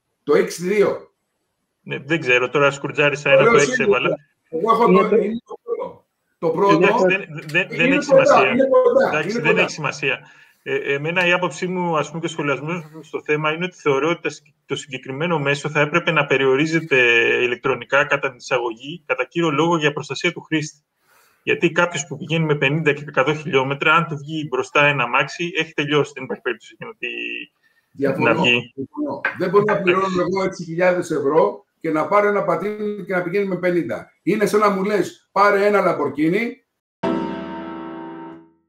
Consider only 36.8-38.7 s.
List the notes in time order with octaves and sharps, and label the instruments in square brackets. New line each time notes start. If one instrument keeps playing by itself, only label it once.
[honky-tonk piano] E2 F#3 G3 A3 C4 E4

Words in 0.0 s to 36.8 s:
Το X2. Ναι, δεν ξέρω, τώρα σκρουτζάρισα ένα το Λέω 6 σίγουρα. έβαλα. Εγώ έχω Είναι το, το- είναι το πρώτο. Το πρώτο. Εντάξει, δεν, δεν, δεν είναι έχει κοντά, σημασία. είναι κοντά, Εντάξει, είναι δεν κοντά. έχει σημασία. Ε, εμένα η άποψή μου ας πούμε, και ο σχολιασμός μου στο θέμα είναι ότι θεωρώ ότι τα συγκ- το συγκεκριμένο μέσο θα έπρεπε να περιορίζεται ηλεκτρονικά κατά την εισαγωγή, κατά κύριο λόγο για προστασία του χρήστη. Γιατί κάποιος που πηγαίνει με 50 και 100 χιλιόμετρα, αν του βγει μπροστά ένα αμάξι, έχει τελειώσει. Δεν υπάρχει περίπτωση εκείνο ότι Διαφωνώ. να βγει. Διαφωνώ. Δεν μπορώ να πληρώνω εγώ 6.000 ευρώ και να πάρω ένα πατίνι και να πηγαίνει με 50. Είναι σαν να μου λες: Πάρε ένα λαμπορκίνι